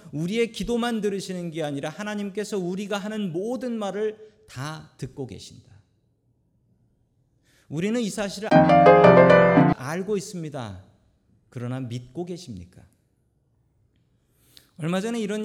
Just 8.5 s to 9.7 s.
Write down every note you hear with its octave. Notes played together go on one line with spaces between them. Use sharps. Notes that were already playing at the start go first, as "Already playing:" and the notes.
F2 D#3 D#5 G5
D5 F5
G#4 C5
C2 C3 F3 D5
C5
B4 D5
D3 F3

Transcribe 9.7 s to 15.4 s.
알고 있습니다. 그러나 믿고 계십니까? 얼마 전에 이런